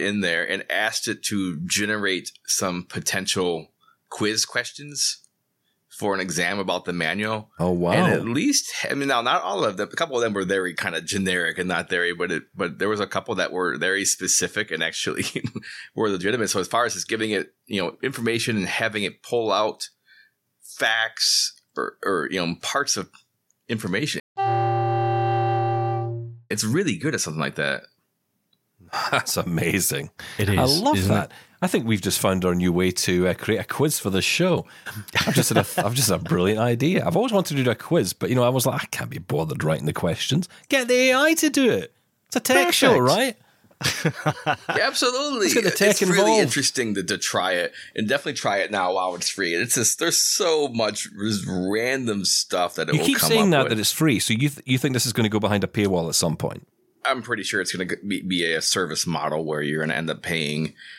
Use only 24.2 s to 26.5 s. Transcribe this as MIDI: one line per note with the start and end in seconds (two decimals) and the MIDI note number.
24.39 26.40 46
24.39 26.06 67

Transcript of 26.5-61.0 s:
it's really good at something like that. That's amazing. It is, I love isn't that. I think we've just found our new way to uh, create a quiz for this show. I've just had a, I've just had a brilliant idea. I've always wanted to do a quiz, but you know, I was like, I can't be bothered writing the questions. Get the AI to do it. It's a tech show, right? Yeah, absolutely. Let's get the tech it's really interesting to, to try it and definitely try it now while it's free. It's just there's so much random stuff that it You will keep come saying up that with. that it's free, so you th- you think this is going to go behind a paywall at some point? I'm pretty sure it's going to be, be a service model where you're going to end up paying